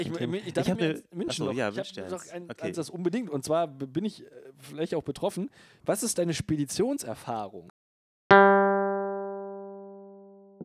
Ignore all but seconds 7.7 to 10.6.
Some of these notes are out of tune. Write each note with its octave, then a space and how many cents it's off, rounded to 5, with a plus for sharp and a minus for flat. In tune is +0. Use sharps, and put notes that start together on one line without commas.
G3 +10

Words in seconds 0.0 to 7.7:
ich, ein ich, ich darf hab mir eine- jetzt wünschen Achso, noch. ja, ich habe noch ein, Okay. eins, das unbedingt. Und zwar bin ich äh, vielleicht auch betroffen. Was ist deine Speditionserfahrung?